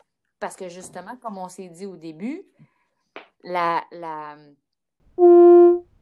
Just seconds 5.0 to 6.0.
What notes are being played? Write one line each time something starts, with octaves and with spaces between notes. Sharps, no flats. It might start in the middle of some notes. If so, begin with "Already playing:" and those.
F4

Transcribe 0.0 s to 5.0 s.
parce que justement, comme on s'est dit au début, la, la,